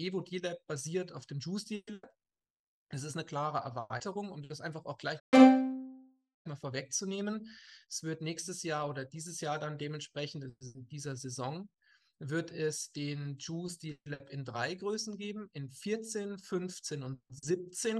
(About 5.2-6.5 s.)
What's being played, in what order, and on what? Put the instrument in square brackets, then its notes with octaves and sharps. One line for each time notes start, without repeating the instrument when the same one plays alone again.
[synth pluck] C4 C5 D5 G5 D7